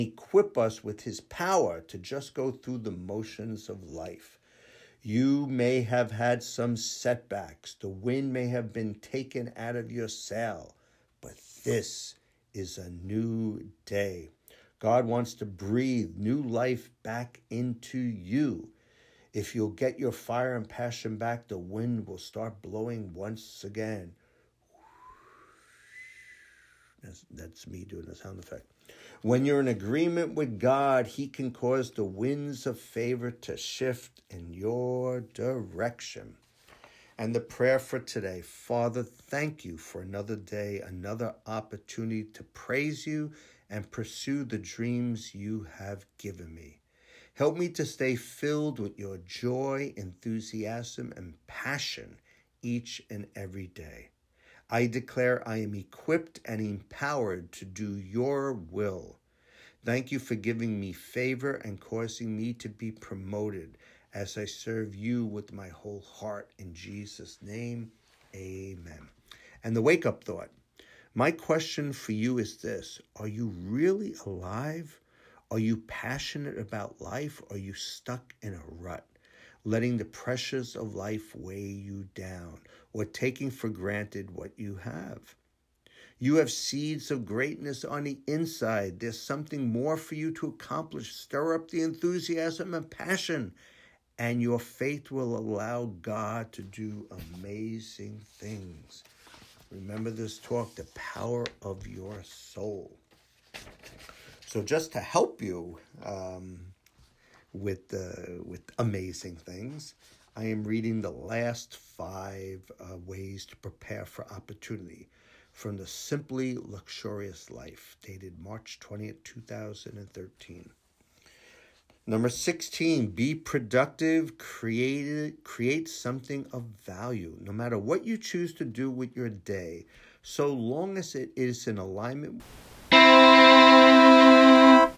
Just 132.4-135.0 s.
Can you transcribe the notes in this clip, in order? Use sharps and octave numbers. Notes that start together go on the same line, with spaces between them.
C4 E4 C5 B5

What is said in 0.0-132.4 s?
equip us with his power to just go through the motions of life. You may have had some setbacks. The wind may have been taken out of your sail, but this is a new day. God wants to breathe new life back into you. If you'll get your fire and passion back, the wind will start blowing once again. That's, that's me doing the sound effect. When you're in agreement with God, He can cause the winds of favor to shift in your direction. And the prayer for today Father, thank you for another day, another opportunity to praise you and pursue the dreams you have given me. Help me to stay filled with your joy, enthusiasm, and passion each and every day. I declare I am equipped and empowered to do your will. Thank you for giving me favor and causing me to be promoted as I serve you with my whole heart. In Jesus' name, amen. And the wake up thought my question for you is this Are you really alive? Are you passionate about life? Are you stuck in a rut? letting the pressures of life weigh you down, or taking for granted what you have. You have seeds of greatness on the inside. There's something more for you to accomplish. Stir up the enthusiasm and passion, and your faith will allow God to do amazing things. Remember this talk, the power of your soul. So, just to help you, um, with uh, with amazing things. I am reading the last five uh, ways to prepare for opportunity from the Simply Luxurious Life, dated March 20th, 2013. Number 16, be productive, create, create something of value. No matter what you choose to do with your day, so long as it is in alignment